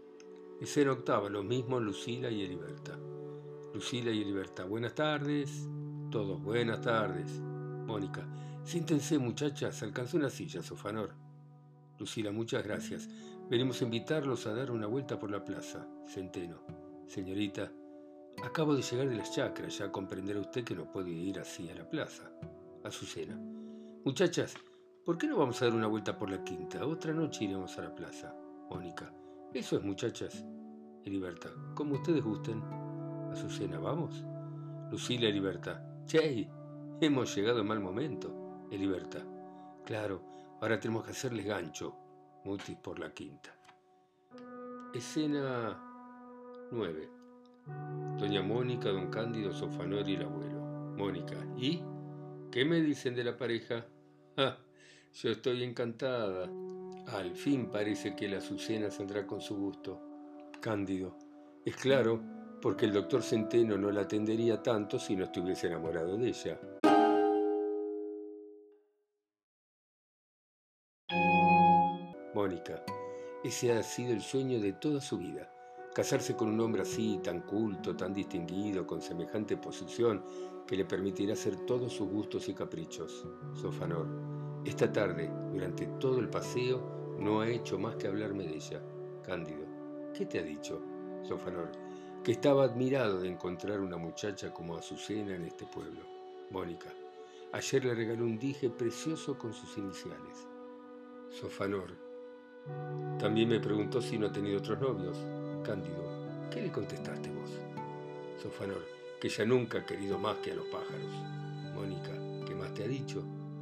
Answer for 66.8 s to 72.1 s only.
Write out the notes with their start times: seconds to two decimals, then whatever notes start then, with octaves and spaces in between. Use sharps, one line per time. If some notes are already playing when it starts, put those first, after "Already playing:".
66.84 D#4 G#4 F5 G5
71.11 F#2 F3 G#5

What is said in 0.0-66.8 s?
Escena octava, lo mismo Lucila y Eliberta. Lucila y Eliberta, buenas tardes. Todos, buenas tardes. Mónica, siéntense muchachas, alcanzó una silla, Sofanor. Lucila, muchas gracias. Venimos a invitarlos a dar una vuelta por la plaza. Centeno, señorita, acabo de llegar de las chacras, ya comprenderá usted que no puede ir así a la plaza. Azucena, muchachas, ¿por qué no vamos a dar una vuelta por la quinta? Otra noche iremos a la plaza. Mónica, eso es muchachas. Heriberta, como ustedes gusten. Azucena, ¿vamos? Lucila Heriberta, che, hemos llegado en mal momento. Heriberta, claro, ahora tenemos que hacerles gancho. Mutis por la quinta. Escena 9. Doña Mónica, don Cándido, Sofanor y el abuelo. Mónica, ¿y? ¿Qué me dicen de la pareja? Ah, yo estoy encantada. Al fin parece que la Azucena saldrá con su gusto. Cándido, es claro, porque el doctor Centeno no la atendería tanto si no estuviese enamorado de ella.